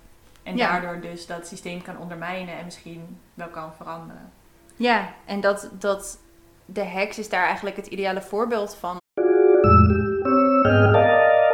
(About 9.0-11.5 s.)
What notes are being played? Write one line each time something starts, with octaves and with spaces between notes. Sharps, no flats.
F4 F#4 G#4 D5
F2 A2 G#3 E6
G4
C4 C#5 E6
G#2 B3 G#4 D#5 G5 F6
A#4 D5 D#5 F5 A5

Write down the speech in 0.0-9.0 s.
En Ja. daardoor dus dat systeem kan ondermijnen en misschien wel kan veranderen. Ja, en dat, dat de heks is daar eigenlijk het ideale voorbeeld van.